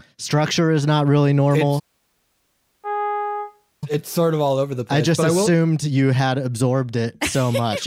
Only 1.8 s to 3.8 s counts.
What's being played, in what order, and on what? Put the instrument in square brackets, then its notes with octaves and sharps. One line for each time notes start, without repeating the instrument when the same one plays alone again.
[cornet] G#4